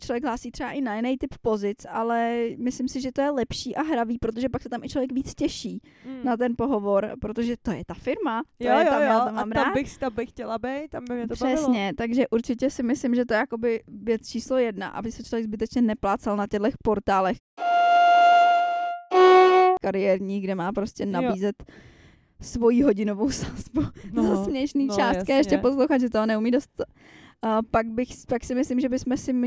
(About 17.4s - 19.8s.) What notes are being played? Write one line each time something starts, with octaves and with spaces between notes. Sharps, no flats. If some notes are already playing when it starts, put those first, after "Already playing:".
F5
F#4 F#5